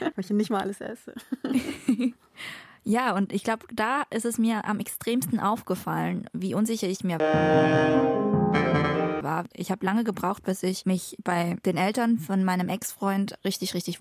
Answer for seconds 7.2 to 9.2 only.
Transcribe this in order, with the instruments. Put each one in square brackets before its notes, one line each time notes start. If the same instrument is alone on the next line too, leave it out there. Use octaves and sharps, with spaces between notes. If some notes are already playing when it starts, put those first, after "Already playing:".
Already playing: [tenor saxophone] D#3
[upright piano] F2
C3
C3
C4
G#3
F2
[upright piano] F2 [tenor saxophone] D3
[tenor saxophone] C3
[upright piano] F2 [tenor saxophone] D3
[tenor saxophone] D3
[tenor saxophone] D#3 [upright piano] G4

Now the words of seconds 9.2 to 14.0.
war. Ich habe lange gebraucht, bis ich mich bei den Eltern von meinem Ex-Freund richtig, richtig